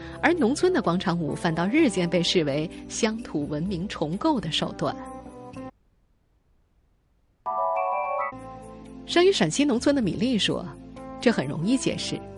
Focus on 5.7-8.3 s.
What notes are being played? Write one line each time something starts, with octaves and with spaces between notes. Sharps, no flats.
E5 F#5 A5 B5 D6
C#5 E5 G#5
F#5 A5 B5 C#6 D7 E7
C#5 D5 G5
A5 C#6
B5 D#6 E6 B6 C#7